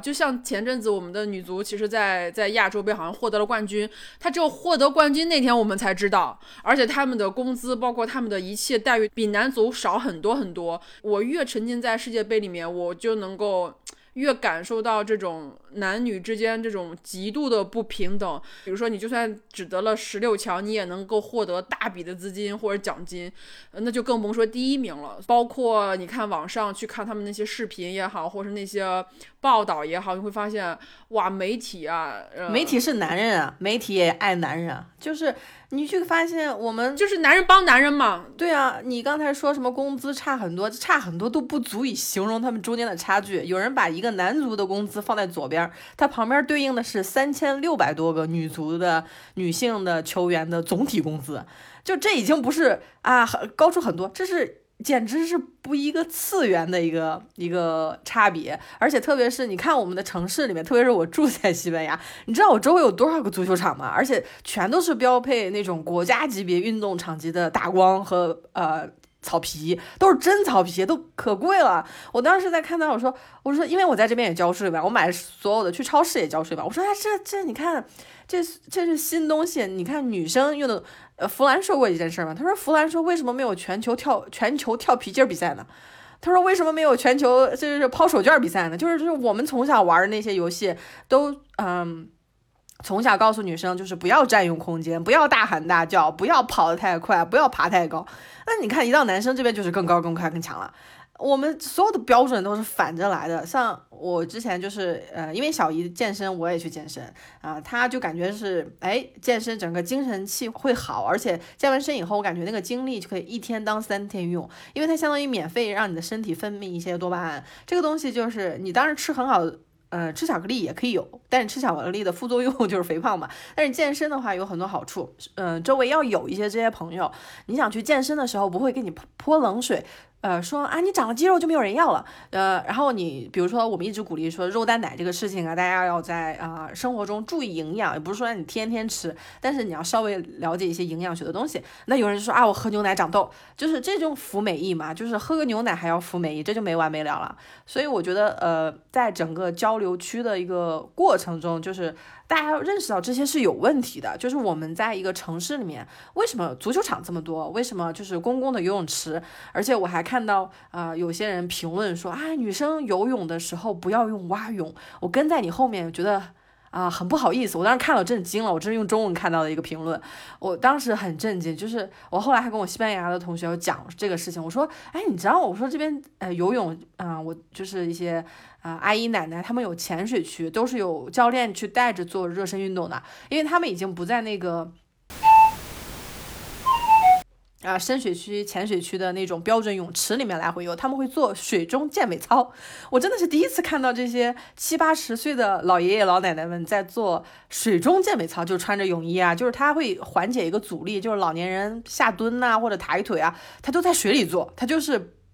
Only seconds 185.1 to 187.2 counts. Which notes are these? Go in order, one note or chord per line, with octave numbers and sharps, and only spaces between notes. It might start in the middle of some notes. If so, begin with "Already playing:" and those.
A5
C6
A#5
A5
F#5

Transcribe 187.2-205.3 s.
啊，深水区、浅水区的那种标准泳池里面来回游，他们会做水中健美操。我真的是第一次看到这些七八十岁的老爷爷老奶奶们在做水中健美操，就穿着泳衣啊，就是他会缓解一个阻力，就是老年人下蹲呐或者抬腿啊，他都在水里做，他就是